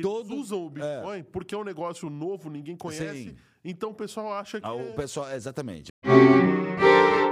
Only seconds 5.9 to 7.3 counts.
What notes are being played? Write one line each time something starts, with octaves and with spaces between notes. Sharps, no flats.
C3 A3 C#4 F#4 G4
D#3 F#3
D4 G4 A4 A#4 C5